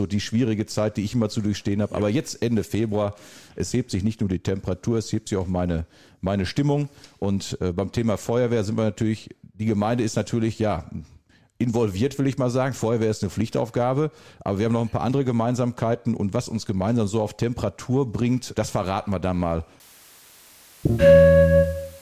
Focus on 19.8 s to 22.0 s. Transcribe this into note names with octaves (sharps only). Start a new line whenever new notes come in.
A#2 D3
E2 C#5